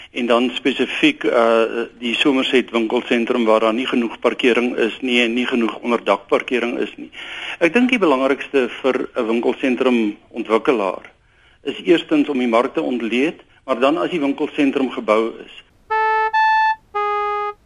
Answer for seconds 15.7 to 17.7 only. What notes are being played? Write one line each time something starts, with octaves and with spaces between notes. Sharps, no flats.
A4
A5
G#4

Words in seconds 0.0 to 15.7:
en dan spesifiek uh die Somerset winkelsentrum waar daar nie genoeg parkering is nie en nie genoeg onderdakparkering is nie. Ek dink die belangrikste vir 'n winkelsentrum ontwikkelaar is eerstens om die mark te ontleed, maar dan as die winkelsentrum gebou is,